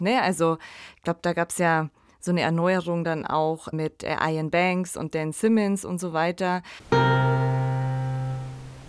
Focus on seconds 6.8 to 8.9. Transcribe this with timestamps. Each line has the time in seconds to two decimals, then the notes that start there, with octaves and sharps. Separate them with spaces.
6.92 C3 A#4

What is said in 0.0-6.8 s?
Ne? Also ich glaube, da gab es ja so eine Erneuerung dann auch mit äh, Ian Banks und Dan Simmons und so weiter,